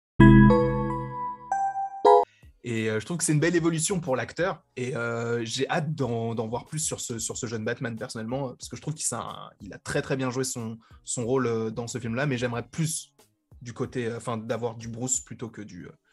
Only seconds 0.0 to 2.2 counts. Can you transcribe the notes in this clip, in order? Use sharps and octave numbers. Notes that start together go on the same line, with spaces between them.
G1 C3 G#3 E4 B5 G#6
B4 A5 C#6
B5
G5
G#4 B4 F5 G#5 A#5 B5